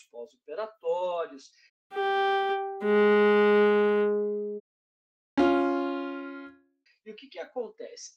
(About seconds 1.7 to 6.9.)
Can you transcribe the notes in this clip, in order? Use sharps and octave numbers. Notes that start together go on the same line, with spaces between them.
G4
G#3
C#4 F4